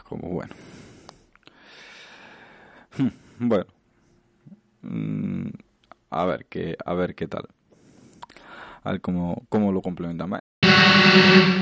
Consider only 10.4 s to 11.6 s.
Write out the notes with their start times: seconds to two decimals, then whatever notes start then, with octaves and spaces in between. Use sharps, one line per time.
10.63 F#3 G3